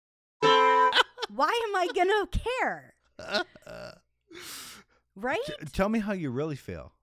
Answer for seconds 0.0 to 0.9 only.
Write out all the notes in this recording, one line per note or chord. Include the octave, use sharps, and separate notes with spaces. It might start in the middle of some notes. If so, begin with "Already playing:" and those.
C4 A4 B5